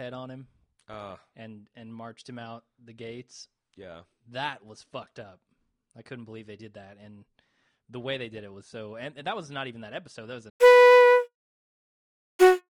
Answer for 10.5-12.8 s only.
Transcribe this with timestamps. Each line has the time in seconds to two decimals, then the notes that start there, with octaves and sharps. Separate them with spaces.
10.61 B4
12.40 F#4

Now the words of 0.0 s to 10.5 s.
head on him Uh, and and marched him out the gates. yeah. That was fucked up. I couldn't believe they did that, and the way they did it was so. And, and that was not even that episode. That was the